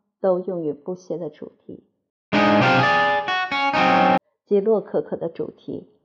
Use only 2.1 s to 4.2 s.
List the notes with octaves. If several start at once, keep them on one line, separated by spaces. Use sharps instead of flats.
G#3 D4 D#4 G#4
B1 C3 G4 C5 F5
G#4 D5
F#4
C#4
F#3 C4 C#4 D#4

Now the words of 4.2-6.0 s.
即洛可可的主题，